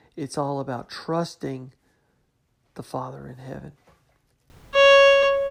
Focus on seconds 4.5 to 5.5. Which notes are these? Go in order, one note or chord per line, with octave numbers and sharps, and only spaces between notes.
C#5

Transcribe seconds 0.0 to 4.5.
it's all about trusting the Father in heaven.